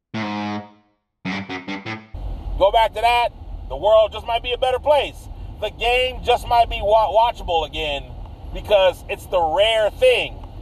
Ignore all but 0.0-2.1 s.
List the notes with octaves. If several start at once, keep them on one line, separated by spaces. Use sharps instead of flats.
A2
G#2
F#2
G2
F#2
G2
A2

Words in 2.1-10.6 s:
Go back to that, the world just might be a better place. The game just might be watchable again because it's the rare thing.